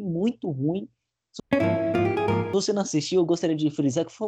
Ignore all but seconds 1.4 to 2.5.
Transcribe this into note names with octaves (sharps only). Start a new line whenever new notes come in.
C#4
G#2 F3 A#3 E4
G#2 F3 A#3 F4
G4
G#4
G#2 F3 A#3 A#4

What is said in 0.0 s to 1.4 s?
muito ruim. Se